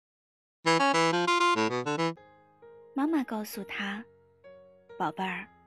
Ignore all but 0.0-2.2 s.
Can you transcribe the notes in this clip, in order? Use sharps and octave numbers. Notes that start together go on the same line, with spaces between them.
E3
C#4
E3
F3
F4
F4
A2
B2
D3
E3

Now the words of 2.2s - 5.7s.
妈妈告诉他：“宝贝儿，